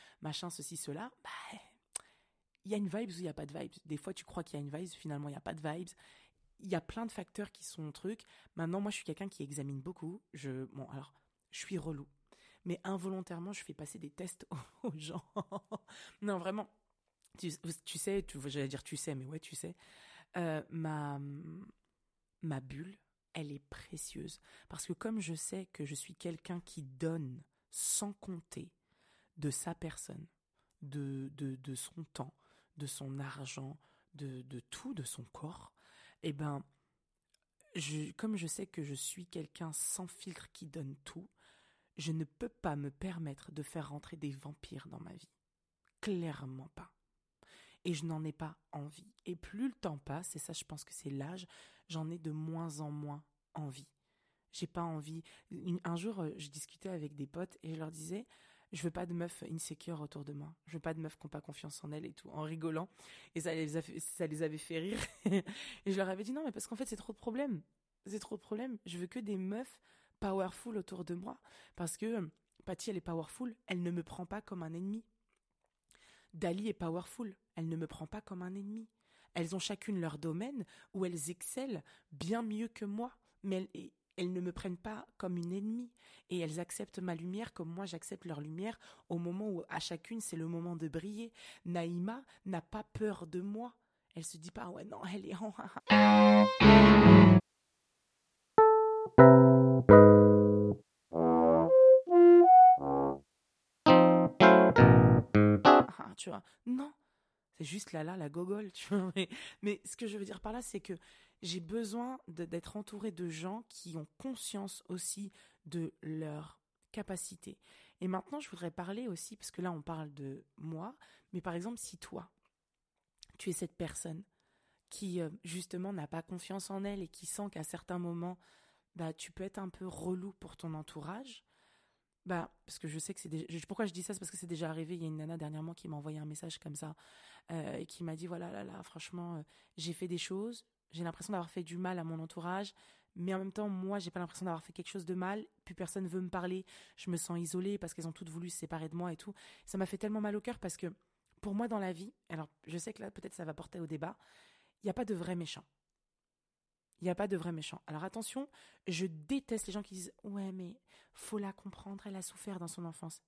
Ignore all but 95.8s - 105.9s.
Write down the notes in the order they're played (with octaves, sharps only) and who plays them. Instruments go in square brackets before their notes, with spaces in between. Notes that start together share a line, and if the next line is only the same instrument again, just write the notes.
[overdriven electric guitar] G#2 [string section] C5
[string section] C#2 A3 [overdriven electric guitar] A2 G#3
[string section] G#2 E3 F#3
[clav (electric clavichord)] A4
C3 B4 E5 A#5
G#2 B4 D#5
[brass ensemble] E2
C5
F4
F#5
C#2
[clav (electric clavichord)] F3 C4 D#4
F#3 A3 C#4 E4 C5 F5
A1 B2 A#4
G#2
C4 D4 F#4 G#4 E5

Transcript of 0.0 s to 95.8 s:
machin, ceci, cela. Bah, il y a une vibe ou il n'y a pas de vibes. Des fois, tu crois qu'il y a une vibe, finalement, il n'y a pas de vibes. Il y a plein de facteurs qui sont truc. Maintenant, moi, je suis quelqu'un qui examine beaucoup. Je, bon, alors, je suis relou. Mais involontairement, je fais passer des tests aux gens. non, vraiment tu, sais, tu, j'allais dire tu sais, mais ouais, tu sais, euh, ma, ma bulle, elle est précieuse. Parce que comme je sais que je suis quelqu'un qui donne sans compter de sa personne, de, de, de son temps, de son argent, de, de tout, de son corps, eh ben, je, comme je sais que je suis quelqu'un sans filtre qui donne tout, je ne peux pas me permettre de faire rentrer des vampires dans ma vie. Clairement pas et je n'en ai pas envie. Et plus le temps passe, et ça je pense que c'est l'âge, j'en ai de moins en moins envie. J'ai pas envie. Un jour, euh, je discutais avec des potes et je leur disais, je veux pas de meufs insecure autour de moi. Je veux pas de meufs qui n'ont pas confiance en elles et tout, en rigolant. Et ça les, avait fait rire. et je leur avais dit non, mais parce qu'en fait, c'est trop de problèmes. C'est trop de problèmes. Je veux que des meufs powerful autour de moi. Parce que euh, Patty, elle est powerful. Elle ne me prend pas comme un ennemi. Dali est powerful elle ne me prend pas comme un ennemi. Elles ont chacune leur domaine où elles excellent bien mieux que moi, mais elles, ne me prennent pas comme une ennemie et elles acceptent ma lumière comme moi j'accepte leur lumière au moment où à chacune c'est le moment de briller. Naïma n'a pas peur de moi. Elle se dit pas ouais non elle est en